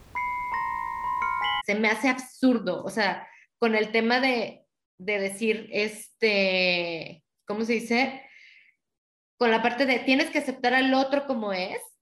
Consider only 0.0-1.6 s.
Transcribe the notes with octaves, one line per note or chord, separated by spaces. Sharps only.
B5 C7 C#7
A#5 C6 A#6
B5 C6
C6 F6 C#7
G#5 B6 C7 F#7 G7